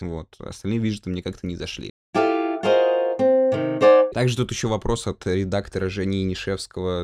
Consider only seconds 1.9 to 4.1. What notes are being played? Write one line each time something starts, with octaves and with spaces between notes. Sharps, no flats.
E4 F4 G4 A4 E5 F5
F4 F#4 G#4 A#4 C5 D#5
C4
C3 D#3
D#4 C5 D5 F#5 G#5